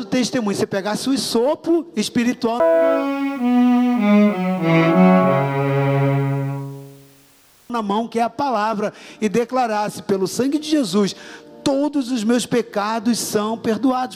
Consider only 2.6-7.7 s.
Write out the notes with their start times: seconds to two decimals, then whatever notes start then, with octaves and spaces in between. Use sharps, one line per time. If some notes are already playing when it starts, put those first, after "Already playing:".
Already playing: E4 B4 E5
2.76 C#4
3.39 B3
4.00 G#3
4.32 F#3
4.63 E3 C#4 F#4 C#5 E5
4.94 F#3
5.26 C#3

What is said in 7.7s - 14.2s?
na mão, que é a palavra, e declarasse pelo sangue de Jesus: todos os meus pecados são perdoados,